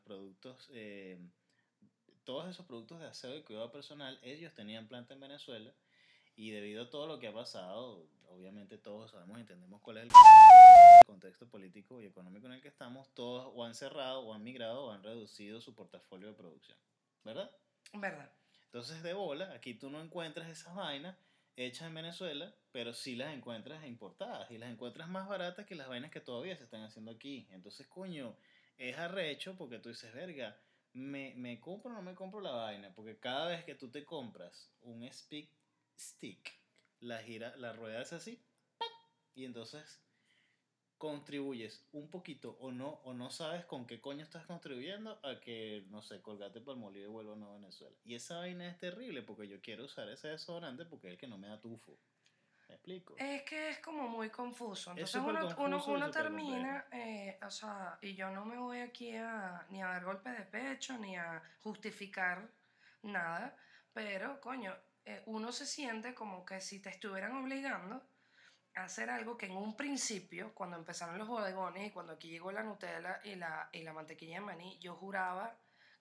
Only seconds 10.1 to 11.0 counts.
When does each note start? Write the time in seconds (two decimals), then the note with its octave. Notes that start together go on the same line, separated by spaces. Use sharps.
10.15 B5
10.24 A5
10.50 F#5
10.76 F5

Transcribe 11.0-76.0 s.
contexto político y económico en el que estamos, todos o han cerrado o han migrado o han reducido su portafolio de producción, ¿verdad? ¿Verdad? Entonces de bola, aquí tú no encuentras esas vainas hechas en Venezuela, pero sí las encuentras importadas y las encuentras más baratas que las vainas que todavía se están haciendo aquí. Entonces, coño, es arrecho porque tú dices, verga, me, me compro o no me compro la vaina, porque cada vez que tú te compras un speak stick, la gira, la rueda es así, y entonces contribuyes un poquito o no, o no sabes con qué coño estás contribuyendo a que, no sé, colgate Palmolive vuelva a Nueva Venezuela. Y esa vaina es terrible porque yo quiero usar ese desodorante porque es el que no me da tufo. ¿Me explico? Es que es como muy confuso. Es Entonces uno, confuso uno, y uno termina, eh, o sea, y yo no me voy aquí a, ni a dar golpes de pecho, ni a justificar nada, pero coño, eh, uno se siente como que si te estuvieran obligando hacer algo que en un principio, cuando empezaron los bodegones y cuando aquí llegó la Nutella y la, y la mantequilla de maní, yo juraba